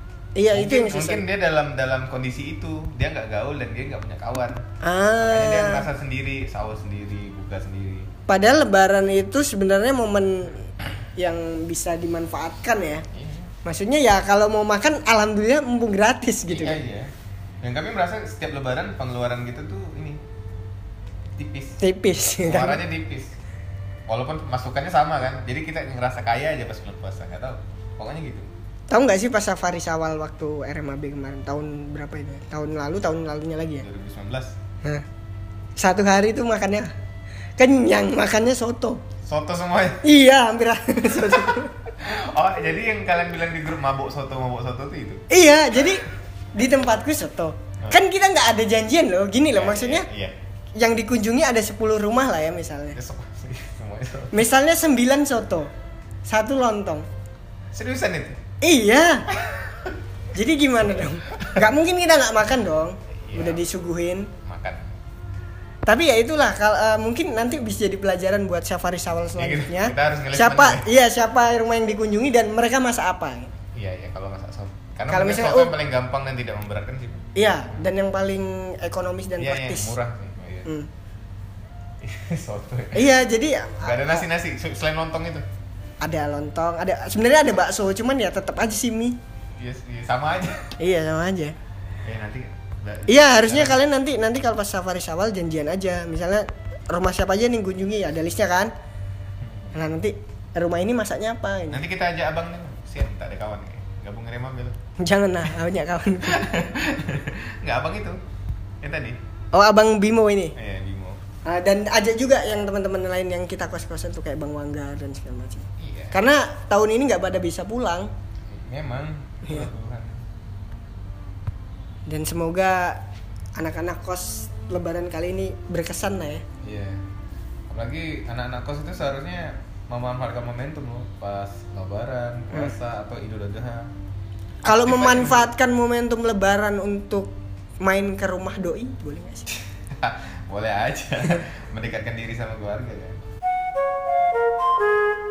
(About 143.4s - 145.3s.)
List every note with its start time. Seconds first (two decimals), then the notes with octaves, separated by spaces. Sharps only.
143.43 F#5
143.75 C#5
144.06 F5
144.34 A#4
144.58 C6
144.79 G#4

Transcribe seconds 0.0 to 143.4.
iya mungkin, itu yang susah. mungkin dia dalam dalam kondisi itu dia nggak gaul dan dia nggak punya kawan. Ah makanya dia merasa sendiri sahur sendiri buka sendiri. Padahal lebaran itu sebenarnya momen yang bisa dimanfaatkan ya. Iya. Maksudnya ya kalau mau makan alhamdulillah mumpung gratis gitu iya, kan. iya. dan kami merasa setiap lebaran pengeluaran kita tuh ini tipis. Tipis. Pengeluarannya tipis. Walaupun masukannya sama kan jadi kita ngerasa kaya aja pas bulan puasa nggak tahu. Pokoknya gitu tahu nggak sih pas safari sawal waktu RMAB kemarin? Tahun berapa itu tahun lalu tahun lalunya lagi ya? 2019 Nah, satu hari itu makannya kenyang makannya soto. Soto semuanya iya hampir soto. Oh jadi yang kalian bilang di grup mabuk soto mabuk soto tuh itu? Iya jadi di tempatku soto. Kan kita nggak ada janjian loh gini loh Iya, maksudnya. iya, iya. yang dikunjungi ada 10 rumah lah ya misalnya. Ya, soto. misalnya 9 soto satu lontong. Seriusan itu iya. Jadi gimana dong? Nggak mungkin kita nggak makan dong. Iya. udah disuguhin. Makan. Tapi ya itulah kalau eh, mungkin nanti bisa jadi pelajaran buat safari sawal selanjutnya Iya, kita harus siapa mana iya siapa rumah yang dikunjungi dan mereka masak apa? Iya iya kalau masak soto karena Kalau misalnya, oh. yang paling gampang dan tidak memberatkan sih iya dan yang paling ekonomis dan iya iya praktis. murah sih Oh, iya. Hmm. soto ya. iya jadi Gak ada nasi nasi selain lontong itu ada lontong ada sebenarnya ada bakso cuman ya tetap aja sih mie iya iya, sama aja. Iya sama aja. Ya nanti iya harusnya kalian nanti nanti kalau pas safari sawal janjian aja. Misalnya rumah siapa aja nih kunjungi ada listnya kan? Nah nanti rumah ini masaknya apa ini? Nanti kita ajak abang nih siap tak ada kawan nih. Gabung ngerem ambil jangan lah banyak kawan. Nggak abang itu. Yang tadi? Oh abang Bimo ini. Iya Bimo. Ah, dan ajak juga yang teman-teman lain yang kita kos-kosan tuh kayak Bang Wangga dan segala macam. iya Karena tahun ini nggak pada bisa pulang memang. Tuhan. dan semoga anak-anak kos Lebaran kali ini berkesan lah ya. Iya. Apalagi anak-anak kos itu seharusnya memanfaatkan momentum loh pas lebaran, puasa atau Idul Adha. Kalau memanfaatkan momentum Lebaran untuk main ke rumah doi, boleh nggak sih? Boleh aja mendekatkan diri sama keluarga kan.